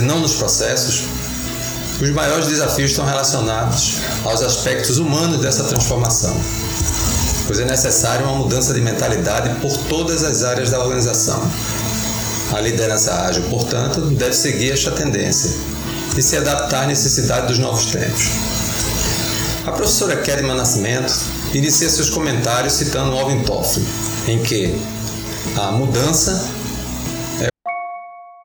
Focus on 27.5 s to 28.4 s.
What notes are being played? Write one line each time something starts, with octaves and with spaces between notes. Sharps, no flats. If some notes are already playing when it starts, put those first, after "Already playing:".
F5 C#6 C#7